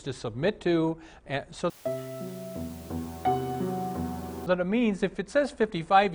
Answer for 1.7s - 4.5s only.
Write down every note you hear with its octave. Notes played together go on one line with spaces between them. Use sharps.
C3 E5
F#3
E2
E2
C3 F#5
F#3
E2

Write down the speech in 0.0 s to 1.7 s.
to submit to, uh, so